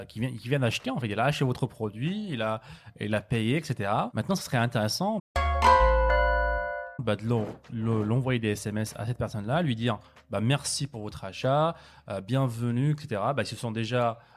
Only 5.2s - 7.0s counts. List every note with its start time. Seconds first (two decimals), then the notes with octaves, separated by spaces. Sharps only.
5.36 D2 C#5 F5 C#6
5.62 C5 A5 B5 C6 F#6
5.79 A1
6.09 D5 F5 F#6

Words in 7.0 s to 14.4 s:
bah, de l'en- le- l'envoyer des SMS à cette personne-là, lui dire, bah, merci pour votre achat, euh, bienvenue, etc. Bah, ils se sont déjà,